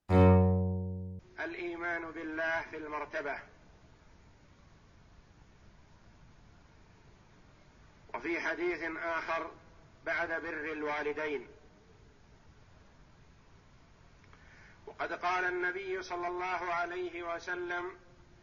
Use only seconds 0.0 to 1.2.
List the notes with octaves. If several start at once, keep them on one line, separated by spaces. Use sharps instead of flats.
F#2